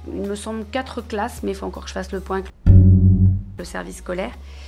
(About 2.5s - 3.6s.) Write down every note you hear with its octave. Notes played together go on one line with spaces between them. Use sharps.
F#1 G2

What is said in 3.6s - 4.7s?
le service scolaire.